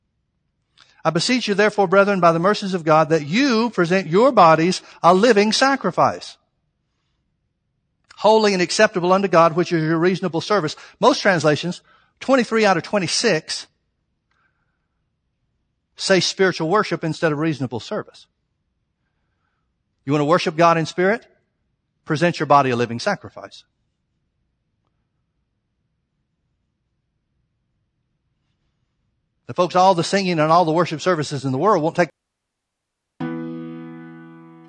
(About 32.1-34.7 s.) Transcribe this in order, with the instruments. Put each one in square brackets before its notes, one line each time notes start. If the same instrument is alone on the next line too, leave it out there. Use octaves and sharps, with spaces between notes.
[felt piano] E3 B3